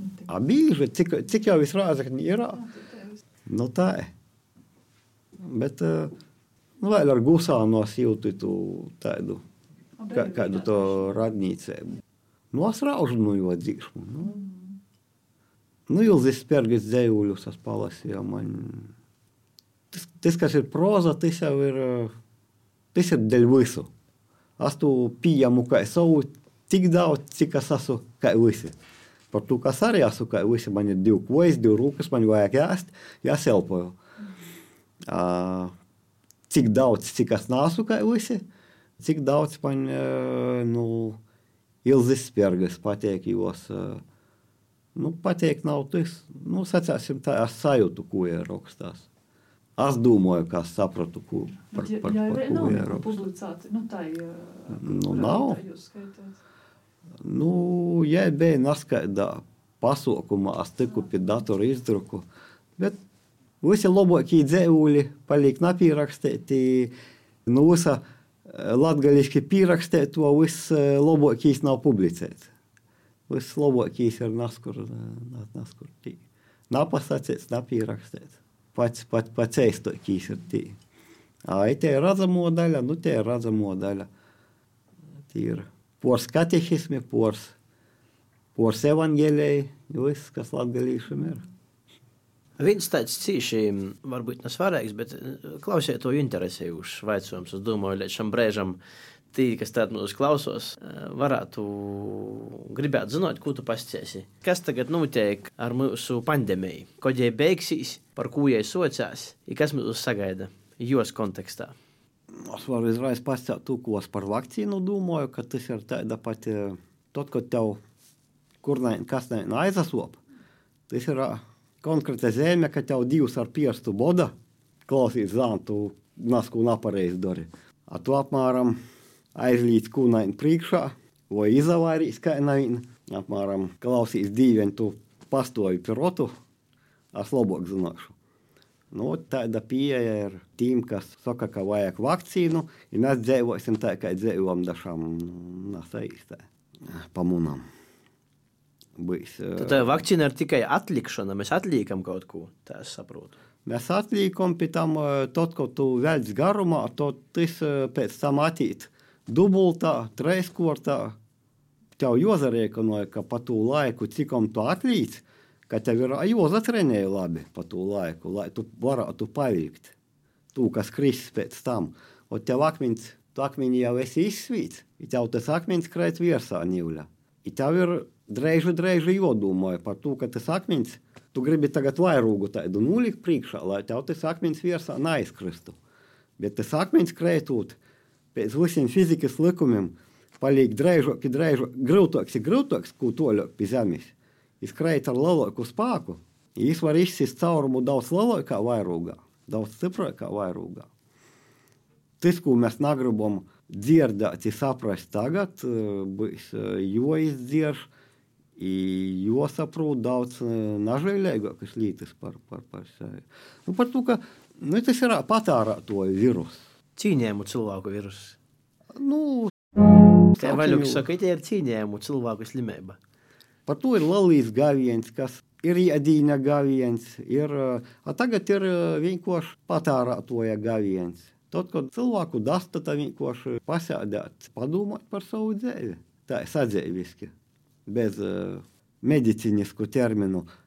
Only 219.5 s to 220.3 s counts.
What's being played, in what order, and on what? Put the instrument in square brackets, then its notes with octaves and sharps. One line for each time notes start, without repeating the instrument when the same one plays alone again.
[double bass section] G2 F3 G#3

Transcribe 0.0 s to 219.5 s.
A bieži, cik, cik jau visrāzakņi ir? Nu tā. Bet, uh, nu, vēl ar gusām nosjūtu tādu, kā, kādu to radnīcēbu. Nu, es raužu no jo dzīšmu. Nu, nu Ilzis Spērgis dzējuļus es palasīju. Man... Tas, tas, kas ir proza, tas jau ir, tas ir dēļ visu. Es tu pieņemu kā savu tik daudz, cik es esmu kā visi. Par to, kas arī esmu kā visi, man ir divi kojas, divi rūkas, man vajag ēst, jāselpoju. Uh, cik daudz, cik es nesu kā visi, cik daudz man, uh, nu, Ilzis Spērgas patīk, jos nu, patīk nav tas, nu, sacāsim, tā es sajūtu, ko ir rakstās. Es domāju, ka sapratu, ko par, par, par, par ko ir publicēti. Nu, tā ir. Nu, nav. Nu, ja bija naskaidā pasaukumā, es tiku pie datora izdruku, bet visi labākie dzēvuļi paliek napīrakstīti, nu, visa latgaļiski pierakstēt, to viss labākais nav publicēts. Viss labākais ir naskur, naskur tī. Nav pasacēts, nav pierakstīts. Pats, pats, pats eistākais ir tī. Ai, te ir redzamo daļa, nu te ir redzamo daļa. Tī ir pors katehismi, pors, pors evaņģēlēji, viss, kas latgaļīšam ir. Viens tāds cīši, varbūt nesvarīgs, bet klausiet to interesējušs vaicojums. Es domāju, līdz šim brīžam tie, kas tādu mūsu klausos, varētu gribēt zināt, ko tu pasciesi. Kas tagad notiek ar mūsu pandēmiju? Kad jai beigsies, par ko jai sociās, un kas mūs sagaida jos kontekstā? Es varu izreiz pastāstīt to, ko es par vakcīnu domāju, ka tas ir tāda pati, tad, kad tev kur ne, kas ne aizasop, tas ir konkrēta zeme, ka tev divas ar pirkstu boda, klausīs zantu, nasku napareizi dari. A tu apmēram aizlīdz kūnaini priekšā, vai izavairīs kā naina, apmēram klausīs dīvaini, tu pastovi pirotu, es labāk zināšu. Nu, tāda pieeja ir tiem, kas saka, ka vajag vakcīnu, ja mēs dzīvosim tā, kā dzīvojam dažām nesaistē pamunām bijis. Tad tā vakcīna ir tikai atlikšana, mēs atliekam kaut ko, tā es saprotu. Mēs atliekam, pēc tam, tad, kad tu velc garumā, tad tas pēc tam attīt dubultā, treiskortā. Tev jāzarēķinoja, ka pa to laiku, cikom tu atlīdz, ka tev ir jāzatrenēja labi pa to laiku, lai tu varētu pavilkt to, kas kris pēc tam. Un tev akmens, tu akmeni jau esi izsvīts, ja tev tas akmens krēt virsā ņūļa. Ja tev ir Dreiži, dreiži jodomāju par to, ka tas akmens, tu gribi tagad vairogu tādu nulikt priekšā, lai tev tas akmens virsā neaizkristu. Bet tas akmens krētot pēc visiem fizikas likumiem, paliek dreižāk, dreižāk, grūtāks, grūtāks, ko toļāk pie zemes. Viņš krēt ar lielāku spēku. Viņš var izsist caurumu daudz lielākā vairogā, daudz stiprākā vairogā. Tas, ko mēs negribam dzirdēt, saprast tagad, būs jāizdzird Jo saprot daudz nažēlīgākas lietas par, par, par sevi. Nu, par to, ka nu, tas ir patērētoju vīruss. Cīņēmu cilvēku vīruss. Nu,